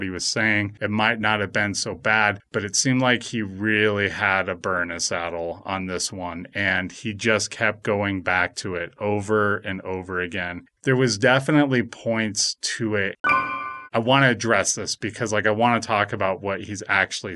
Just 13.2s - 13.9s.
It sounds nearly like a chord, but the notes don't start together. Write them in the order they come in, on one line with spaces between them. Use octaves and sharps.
F#6 D6 D7 C6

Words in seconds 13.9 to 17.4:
I want to address this because like I want to talk about what he's actually